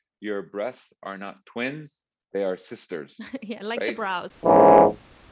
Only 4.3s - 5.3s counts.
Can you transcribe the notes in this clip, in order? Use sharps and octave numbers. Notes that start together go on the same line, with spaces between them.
A#1 G#2 E3 G#3 C#4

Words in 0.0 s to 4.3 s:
Your breasts are not twins, they are sisters. yeah, like the brows.